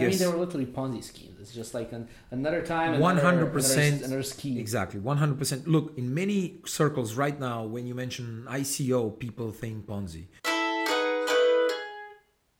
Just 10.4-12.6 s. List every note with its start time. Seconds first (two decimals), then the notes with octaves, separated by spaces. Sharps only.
10.45 E4 A4 E5
10.86 D#4 G#4 B4 F#5
11.27 A3 E4 B4 D#5
11.69 G#4